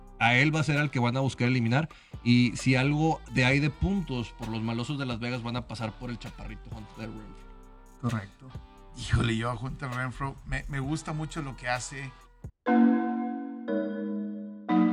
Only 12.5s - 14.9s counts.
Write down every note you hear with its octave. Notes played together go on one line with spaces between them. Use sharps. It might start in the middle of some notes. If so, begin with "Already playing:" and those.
A#3 C#4 E4 B4
G#3 D#4 A#4 C#5
F#3 A#3 D#4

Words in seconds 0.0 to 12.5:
a él va a ser al que van a buscar eliminar. Y si algo de ahí de puntos por los malosos de Las Vegas van a pasar por el chaparrito Hunter Renfrew. Correcto. Híjole, yo a Hunter Renfro me, me gusta mucho lo que hace,